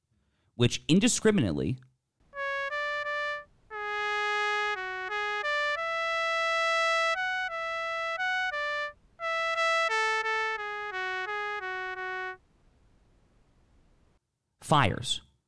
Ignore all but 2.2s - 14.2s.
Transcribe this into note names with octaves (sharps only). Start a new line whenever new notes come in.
C#5
D5
D5
G#4
F#4
G#4
D5
E5
F#5
E5
F#5
D5
E5
E5
A4
A4
G#4
F#4
G#4
F#4
F#4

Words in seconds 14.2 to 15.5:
fires